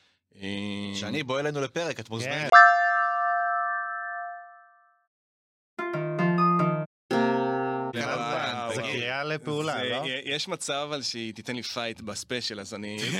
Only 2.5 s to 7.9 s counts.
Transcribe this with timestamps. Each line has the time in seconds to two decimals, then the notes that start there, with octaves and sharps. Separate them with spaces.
2.52 F5 D6 E6 G6 A6
5.79 F4
5.93 D#3
6.19 F3
6.38 D#6
6.59 D#3
7.11 C3 A#3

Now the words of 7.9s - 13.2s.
כן. וואו, זה. קריאה לפעולה, זה- לא? יש מצב אבל שהיא תיתן לי fight בספיישל, אז אני...